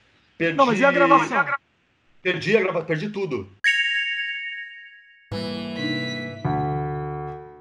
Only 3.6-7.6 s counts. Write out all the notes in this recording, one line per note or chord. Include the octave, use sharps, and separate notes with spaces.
G#6 A#6 C#7 F7
G#2 E3 G3 A#3
C3 D4 D#4 B6
D2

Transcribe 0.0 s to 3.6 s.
Perdi, não, mas e a gravação? Perdi a gravação, perdi tudo.